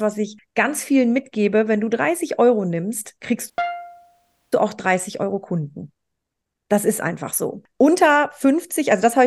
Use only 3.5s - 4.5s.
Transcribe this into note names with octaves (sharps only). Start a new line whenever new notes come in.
F5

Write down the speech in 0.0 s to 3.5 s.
was ich ganz vielen mitgebe. Wenn du 30 Euro nimmst, kriegst